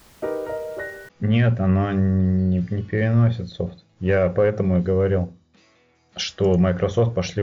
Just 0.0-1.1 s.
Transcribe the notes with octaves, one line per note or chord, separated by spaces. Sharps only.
D#4 G4 A#4 B4
A#4 D#5
G4 D5 F#6 A#6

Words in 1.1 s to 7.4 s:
нет, оно не, не переносит софт. Я поэтому и говорил, что Microsoft пошли